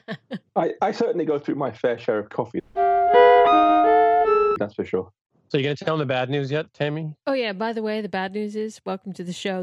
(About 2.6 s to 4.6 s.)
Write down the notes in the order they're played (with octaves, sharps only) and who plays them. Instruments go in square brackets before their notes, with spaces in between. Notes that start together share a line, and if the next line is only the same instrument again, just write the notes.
[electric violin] G4 [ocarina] F5
[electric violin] G#4 B4
D#4 D#6
A4
[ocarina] G#4 [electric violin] E6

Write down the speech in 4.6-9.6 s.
That's for sure. So you gonna tell him the bad news yet, Tammy? oh, yeah. By the way, the bad news is welcome to the show.